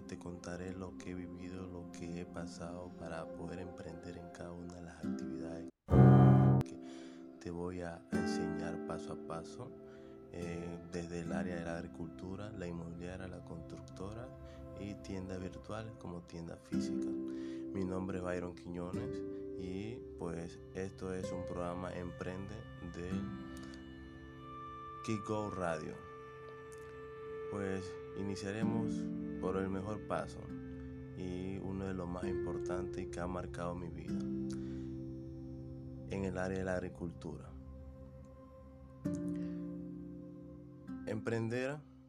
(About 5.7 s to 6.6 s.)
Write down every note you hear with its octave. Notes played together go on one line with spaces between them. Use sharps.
C2 F#2